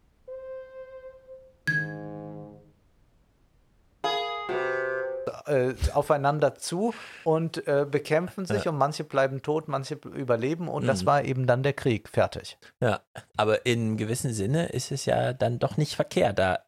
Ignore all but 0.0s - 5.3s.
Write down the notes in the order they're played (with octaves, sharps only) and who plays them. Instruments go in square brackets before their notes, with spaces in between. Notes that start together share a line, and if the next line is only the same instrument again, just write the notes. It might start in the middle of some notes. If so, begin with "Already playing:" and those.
[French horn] C5
[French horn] G#2 [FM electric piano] D3 D#3 [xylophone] G#6
[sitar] G#4 [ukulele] A#4 F5 B5
[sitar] C3 [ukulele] F#4 B4